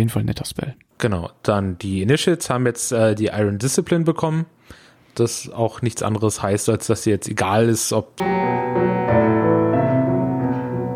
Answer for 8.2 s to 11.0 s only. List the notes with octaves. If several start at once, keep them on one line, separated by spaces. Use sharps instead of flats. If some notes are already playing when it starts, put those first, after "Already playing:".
Already playing: F#3 G4
B2
F#3
A2 D5
E3
C3 E5
F#3
B2
F#3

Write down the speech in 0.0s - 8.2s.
jeden Fall ein netter Spell. Genau. Dann die Initiates haben jetzt äh, die Iron Discipline bekommen. Das auch nichts anderes heißt, als dass sie jetzt egal ist, ob